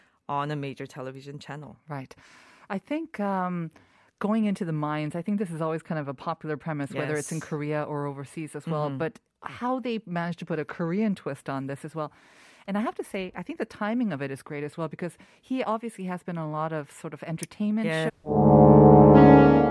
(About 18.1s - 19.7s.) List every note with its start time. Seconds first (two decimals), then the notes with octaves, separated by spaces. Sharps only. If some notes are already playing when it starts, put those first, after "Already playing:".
18.27 D2 G#2 D3
19.15 A#3 C#4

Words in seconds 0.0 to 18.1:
on a major television channel. Right. I think um, going into the mines, I think this is always kind of a popular premise, whether it's in Mm-hmm. Korea or overseas as well. But how they managed to put a Korean twist on this as well. And I have to say, I think the timing of it is great as well because he obviously has been in a lot of sort of entertainment Yes.